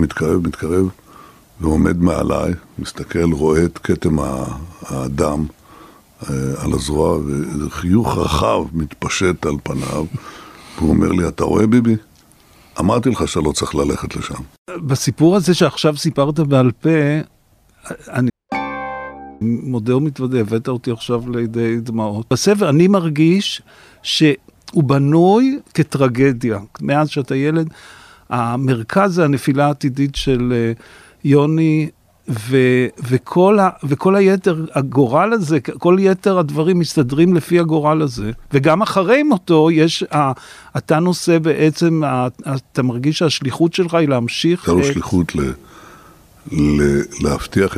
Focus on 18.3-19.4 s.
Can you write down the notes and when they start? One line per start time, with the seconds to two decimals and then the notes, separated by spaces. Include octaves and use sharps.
18.52 C#2 C5 D5 G5 A5 C#6 C#7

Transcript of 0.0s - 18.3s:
מתקרב, מתקרב, ועומד מעליי, מסתכל, רואה את כתם הדם אה, על הזרוע, ואיזה חיוך רחב מתפשט על פניו, והוא אומר לי, אתה רואה ביבי? אמרתי לך שאתה לא צריך ללכת לשם. בסיפור הזה שעכשיו סיפרת בעל פה, אני